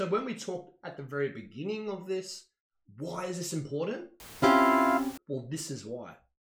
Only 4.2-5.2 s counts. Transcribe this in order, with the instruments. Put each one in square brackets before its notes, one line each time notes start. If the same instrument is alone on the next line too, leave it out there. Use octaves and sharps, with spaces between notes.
[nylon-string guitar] C4 C#4 G4 [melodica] E4 F4 F5